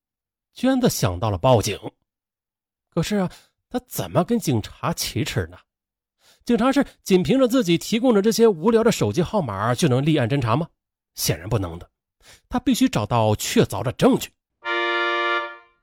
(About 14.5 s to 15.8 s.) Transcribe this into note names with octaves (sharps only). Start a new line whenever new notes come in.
F4 A#4 D5